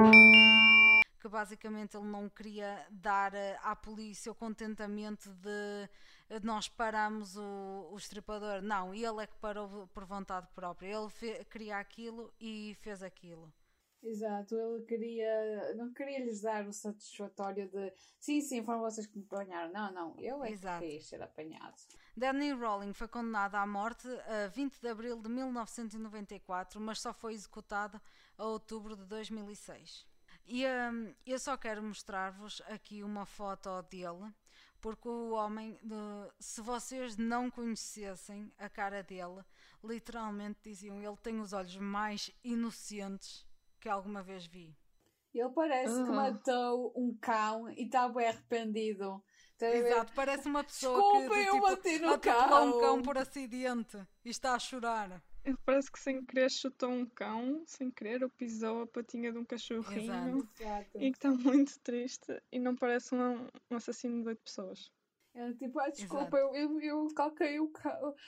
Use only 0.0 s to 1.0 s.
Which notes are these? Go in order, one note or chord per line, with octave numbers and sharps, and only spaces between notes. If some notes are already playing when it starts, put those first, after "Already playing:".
Already playing: A3
D7
F7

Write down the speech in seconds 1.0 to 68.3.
que basicamente ele não queria dar à polícia o contentamento de nós paramos o, o estripador. Não, ele é que parou por vontade própria. Ele fe, queria aquilo e fez aquilo. Exato, ele queria, não queria lhes dar o satisfatório de sim, sim, foram vocês que me apanharam. Não, não, eu é Exato. que queria ser apanhado. Danny Rowling foi condenado à morte a 20 de abril de 1994, mas só foi executado a outubro de 2006. E um, eu só quero mostrar-vos aqui uma foto dele, porque o homem, se vocês não conhecessem a cara dele, literalmente diziam ele tem os olhos mais inocentes que alguma vez vi. Ele parece uhum. que matou um cão e está bem arrependido. Exato, parece uma pessoa Desculpa, que eu tipo, bati no cão. um cão por acidente e está a chorar. Ele parece que sem querer chutou um cão, sem querer, ou pisou a patinha de um cachorrinho. Exato. E que está muito triste e não parece um, um assassino de oito pessoas. Ele tipo, ah, desculpa, eu, eu, eu calquei o cão,